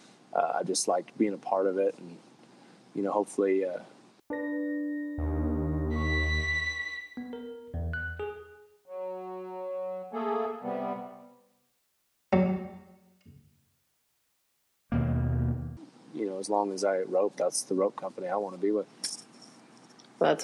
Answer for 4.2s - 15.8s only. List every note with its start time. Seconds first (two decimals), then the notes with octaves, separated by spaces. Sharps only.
4.30 D4 B4 A#6
5.18 D#2
5.96 C#6 B6
7.17 B3
7.33 A#4
7.74 E2
7.93 F#6
8.20 G#4
8.85 F#3
10.13 A3 A#3 G#4 A4
10.63 C3 G3 B3
12.33 F#3
14.92 D#2 B2 A#3